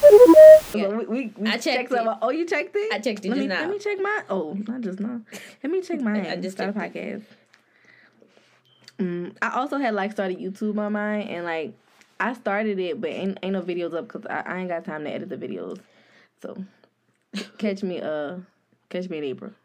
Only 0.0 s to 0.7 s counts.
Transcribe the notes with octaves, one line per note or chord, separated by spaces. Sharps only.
D5
G#4
B4
E4
D#5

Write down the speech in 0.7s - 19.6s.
Yeah. So we, we, we I checked some- it. Oh, you checked it? I checked it let just me, now. Let me check my. Oh, not just now. Let me check mine. I just start a checked podcast. Mm, I also had like started YouTube on mine and like I started it, but ain't, ain't no videos up because I, I ain't got time to edit the videos. So catch me, uh, catch me in April.